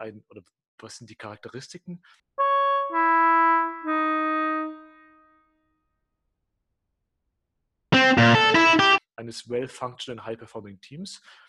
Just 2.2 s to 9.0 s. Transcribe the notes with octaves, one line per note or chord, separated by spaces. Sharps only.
C#5
E4
D#4
C4
A#2
A4
E4
G4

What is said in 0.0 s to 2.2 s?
ein, oder was sind die Charakteristiken